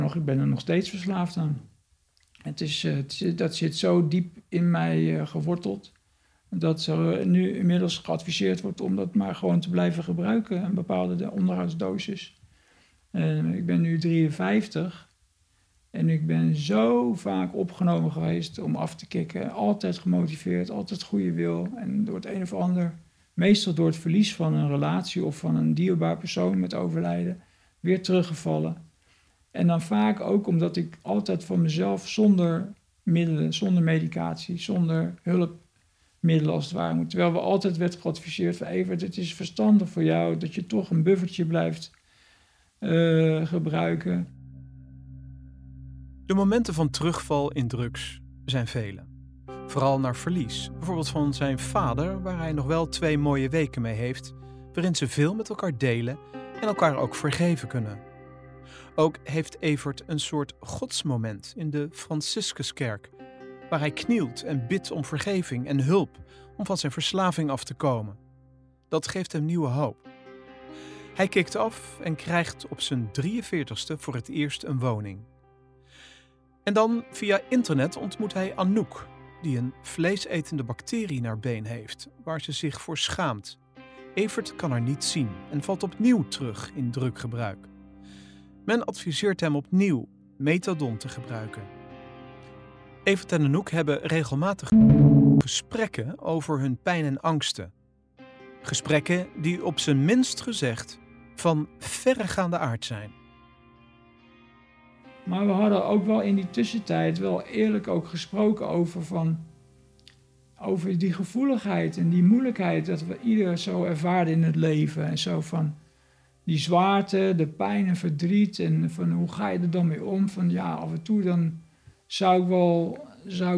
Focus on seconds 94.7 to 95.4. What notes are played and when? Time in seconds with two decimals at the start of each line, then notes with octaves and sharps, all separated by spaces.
94.72 A3
94.81 C#3
94.90 D3
94.98 C#3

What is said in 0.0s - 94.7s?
nog, ik ben er nog steeds verslaafd aan. Het is, het, dat zit zo diep in mij uh, geworteld. Dat er nu inmiddels geadviseerd wordt om dat maar gewoon te blijven gebruiken. Een bepaalde onderhoudsdosis. En ik ben nu 53 en ik ben zo vaak opgenomen geweest om af te kicken. Altijd gemotiveerd, altijd goede wil. En door het een of ander, meestal door het verlies van een relatie of van een dierbaar persoon met overlijden, weer teruggevallen. En dan vaak ook omdat ik altijd van mezelf zonder middelen, zonder medicatie, zonder hulpmiddelen als het ware moet. Terwijl we altijd werd geadviseerd van Evert, het is verstandig voor jou dat je toch een buffertje blijft uh, gebruiken. De momenten van terugval in drugs zijn vele. Vooral naar verlies, bijvoorbeeld van zijn vader, waar hij nog wel twee mooie weken mee heeft, waarin ze veel met elkaar delen en elkaar ook vergeven kunnen. Ook heeft Evert een soort godsmoment in de Franciscuskerk, waar hij knielt en bidt om vergeving en hulp om van zijn verslaving af te komen. Dat geeft hem nieuwe hoop. Hij kikt af en krijgt op zijn 43ste voor het eerst een woning. En dan via internet ontmoet hij Anouk, die een vleesetende bacterie naar been heeft, waar ze zich voor schaamt. Evert kan haar niet zien en valt opnieuw terug in druggebruik. Men adviseert hem opnieuw methadon te gebruiken. Evert en Anouk hebben regelmatig